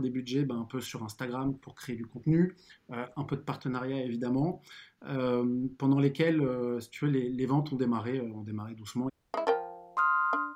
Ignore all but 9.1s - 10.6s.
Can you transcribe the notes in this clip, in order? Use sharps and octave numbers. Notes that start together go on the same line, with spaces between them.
G#3 E4
F3 A#4 G5
C6 D#6 F6
D4